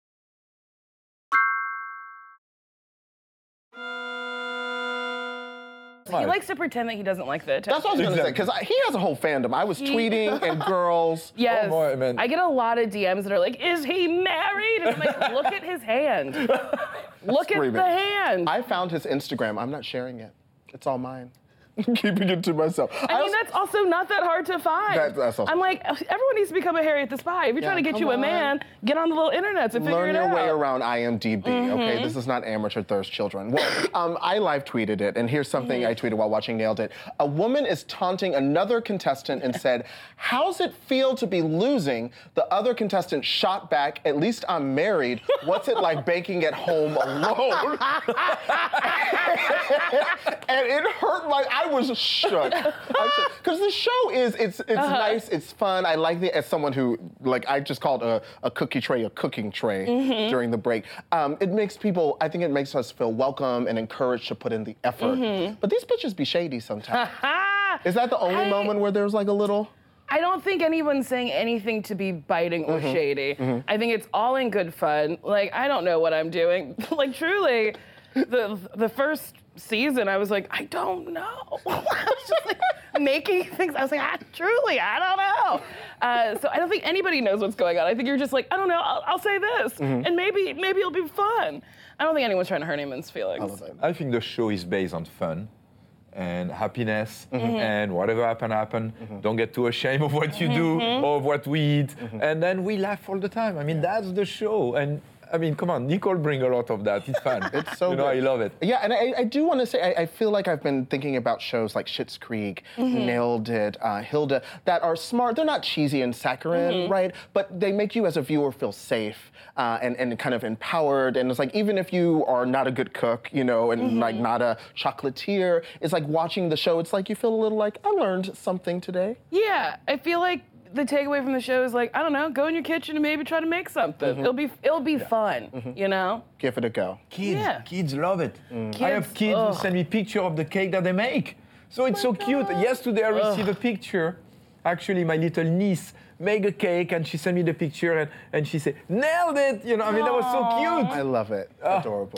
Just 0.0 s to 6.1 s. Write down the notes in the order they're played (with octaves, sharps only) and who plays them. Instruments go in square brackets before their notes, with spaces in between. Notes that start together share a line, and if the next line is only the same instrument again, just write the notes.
[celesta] C#6 E6 F#6 G6 C7
[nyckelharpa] B3 F5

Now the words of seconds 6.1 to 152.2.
He smiles. likes to pretend that he doesn't like the attention. That's what I was going to say because he has a whole fandom. I was He- tweeting and girls. Yes. Oh, boy, man. I get a lot of DMs that are like, "Is he married?" And I'm like, "Look at his hand. Look at Screaming. the hand." I found his Instagram. I'm not sharing it. It's all mine. Keeping it to myself. I mean, was- that's also not that hard to find. That- that's also I'm like, everyone needs to become a Harriet the Spy. If you're Yeah, trying to get you a on. man, get on the little internets and figure Learn your way around IMDb, okay? This is not amateur thirst children. Well, um, I live tweeted it, and here's something I tweeted while watching Nailed It. A woman is taunting another contestant and said, How's it feel to be losing? The other contestant shot back, At least I'm married. What's it like baking at home alone? and it hurt like I was shook. Because the show is it's it's Uh-huh. nice, it's fun. I like it as someone who like I just called a, a cookie tray a cooking tray Mm-hmm. during the break. Um, it makes people I think it makes us feel welcome and encouraged to put in the effort. But these bitches be shady sometimes. Is that the only I- moment where there's like a little I don't think anyone's saying anything to be biting or Mm-hmm. shady. I think it's all in good fun. Like I don't know what I'm doing. like truly, the the first season I was like I don't know. I was just like making things. I was like I, truly I don't know. Uh, so I don't think anybody knows what's going on. I think you're just like I don't know. I'll, I'll say this, Mm-hmm. and maybe maybe it'll be fun. I don't think anyone's trying to hurt anyone's feelings. I think the show is based on fun and happiness Mm-hmm. and whatever happen happen don't get too ashamed of what you do Mm-hmm. or of what we eat and then we laugh all the time i mean that's the show and i mean come on nicole bring a lot of that it's fun It's so you know good. i love it Yeah, and I, I do want to say, I, I feel like I've been thinking about shows like Schitt's Creek, Nailed It, uh, Hilda, that are smart. They're not cheesy and saccharine, right? But they make you as a viewer feel safe uh, and, and kind of empowered. And it's like, even if you are not a good cook, you know, and like not a chocolatier, it's like watching the show, it's like you feel a little like, I learned something today. Yeah, I feel like the takeaway from the show is like I don't know, go in your kitchen and maybe try to make something. Mm-hmm. It'll be it'll be fun, you know. Give it a go. kids Yeah. kids love it i Kids, have kids ugh. who send me picture of the cake that they make so it's so cute yesterday i received a picture actually my little niece made a cake and she sent me the picture and, and she said nailed it you know i mean that was so cute. I love it. Adorable.